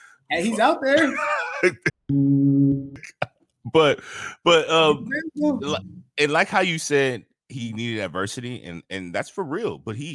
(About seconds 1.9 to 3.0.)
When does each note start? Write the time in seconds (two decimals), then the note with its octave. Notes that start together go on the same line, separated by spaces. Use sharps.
2.09 C#3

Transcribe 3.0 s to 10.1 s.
but, but um, and like how you said, he needed adversity and and that's for real but he